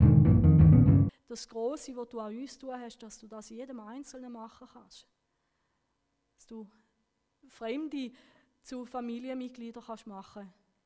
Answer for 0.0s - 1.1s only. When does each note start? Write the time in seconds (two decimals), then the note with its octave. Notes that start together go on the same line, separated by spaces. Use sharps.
0.01 E1 G#2 D3 D#3
0.25 A#1 G2 A#2 E3
0.44 F2 D#3
0.58 D2 G2 D#3 E3
0.73 D#1 A#1 C#3 B3
0.86 C#2 G2 C#3 E3